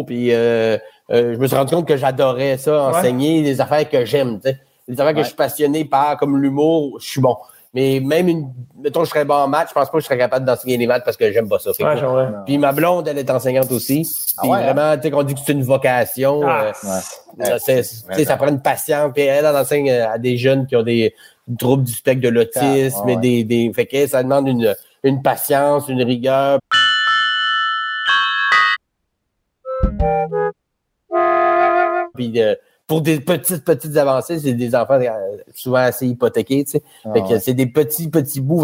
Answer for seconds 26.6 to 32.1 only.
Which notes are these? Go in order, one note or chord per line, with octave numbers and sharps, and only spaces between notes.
E6 F#6 A6 F#7
E6
C#6 G6 G#6 F#7 G7
C#6 D#6 F#6 G6 A#6 B6
C5 E6
G#3
E3 A#4 D5 G5
G#4 B4
F4 G#4 E5 F#5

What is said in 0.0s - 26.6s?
Puis euh, euh, je me suis rendu compte que j'adorais ça, enseigner des affaires que j'aime. Des affaires que je suis passionné par, comme l'humour, je suis bon. Mais même une. Mettons, je serais bon en maths, je pense pas que je serais capable d'enseigner les maths parce que j'aime pas ça. Ouais, puis ma blonde, elle est enseignante aussi. Ah Puis ouais, hein? vraiment, tu sais, qu'on dit que c'est une vocation. Ah, euh, Ouais. ça, c'est- tu sais, ça prend une patience. Puis elle, elle enseigne à des jeunes qui ont des troubles du spectre de l'autisme. Ah, ouais. et des, des, fait que ça demande une, une patience, une rigueur.